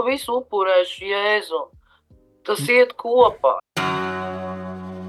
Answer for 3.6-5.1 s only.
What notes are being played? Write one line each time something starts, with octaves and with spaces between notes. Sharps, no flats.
F#2 F#3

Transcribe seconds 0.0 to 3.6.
visu upurēšu Jēzu. Tas iet kopā.